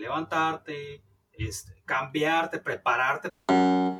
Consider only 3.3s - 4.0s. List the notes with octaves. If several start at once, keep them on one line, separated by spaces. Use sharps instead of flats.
F#2